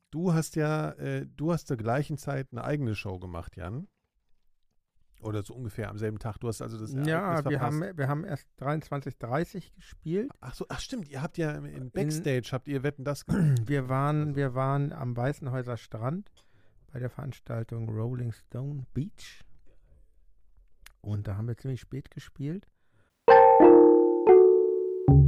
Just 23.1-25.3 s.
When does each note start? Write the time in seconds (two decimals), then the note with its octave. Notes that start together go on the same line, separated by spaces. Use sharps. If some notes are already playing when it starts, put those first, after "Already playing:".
23.28 A#4 C5 G5 A5
23.60 D#4 F4 A#4
24.27 F#4 A4
25.08 D2 C#3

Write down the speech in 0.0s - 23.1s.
Du hast ja, äh, du hast zur gleichen Zeit eine eigene Show gemacht, Jan. Oder so ungefähr am selben Tag. Du hast also das Ja, Ereignis wir verpasst. haben, wir haben erst 23.30 gespielt. Ach so, ach stimmt, ihr habt ja im, im Backstage, habt ihr Wetten das gemacht. Wir waren, wir waren am Weißenhäuser Strand bei der Veranstaltung Rolling Stone Beach. Und da haben wir ziemlich spät gespielt.